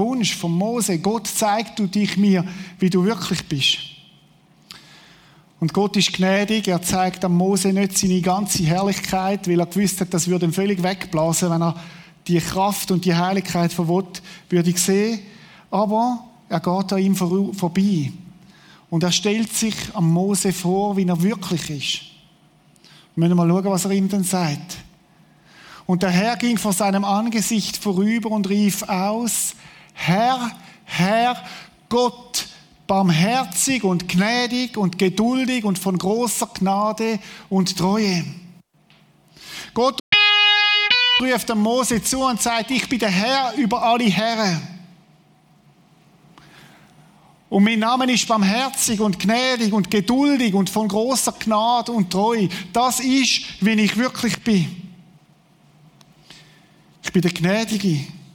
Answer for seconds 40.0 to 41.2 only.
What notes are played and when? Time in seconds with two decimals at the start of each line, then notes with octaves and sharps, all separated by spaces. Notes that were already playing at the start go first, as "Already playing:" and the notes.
40.13 G#4
40.91 B4